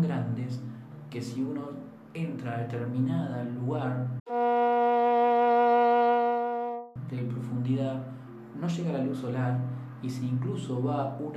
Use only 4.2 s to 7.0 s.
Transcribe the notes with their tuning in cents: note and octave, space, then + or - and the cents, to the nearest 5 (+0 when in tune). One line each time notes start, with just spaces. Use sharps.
A#3 +45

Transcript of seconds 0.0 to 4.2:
grandes que si uno entra a determinado lugar